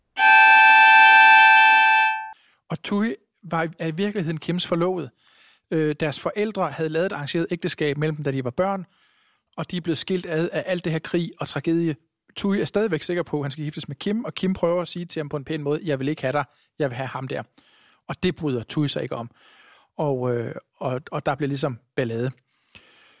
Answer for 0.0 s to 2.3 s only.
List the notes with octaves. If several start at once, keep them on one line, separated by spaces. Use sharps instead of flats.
G5 A5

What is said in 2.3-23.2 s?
Og Tui var er i virkeligheden Kims forlovet. Øh, deres forældre havde lavet et arrangeret ægteskab mellem dem, da de var børn, og de er blevet skilt ad af alt det her krig og tragedie. Tui er stadigvæk sikker på, at han skal giftes med Kim, og Kim prøver at sige til ham på en pæn måde, jeg vil ikke have dig, jeg vil have ham der. Og det bryder Tui sig ikke om. Og, øh, og, og der bliver ligesom ballade.